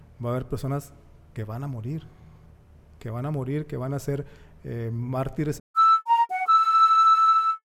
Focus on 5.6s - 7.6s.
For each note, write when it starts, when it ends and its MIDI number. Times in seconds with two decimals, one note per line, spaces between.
5.76 5.95 88
6.06 6.23 82
6.30 6.46 78
6.47 7.51 88